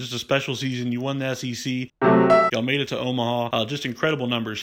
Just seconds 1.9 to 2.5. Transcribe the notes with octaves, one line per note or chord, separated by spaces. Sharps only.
C3 F#3 A3
E5